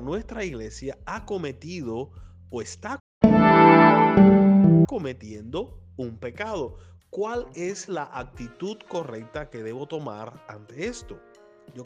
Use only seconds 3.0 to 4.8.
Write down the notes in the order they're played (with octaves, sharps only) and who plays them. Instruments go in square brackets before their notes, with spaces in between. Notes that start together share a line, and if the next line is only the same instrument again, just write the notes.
[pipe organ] E3 G3 D4 A4 [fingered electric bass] A3
[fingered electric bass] G3
E3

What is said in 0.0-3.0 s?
nuestra iglesia ha cometido o está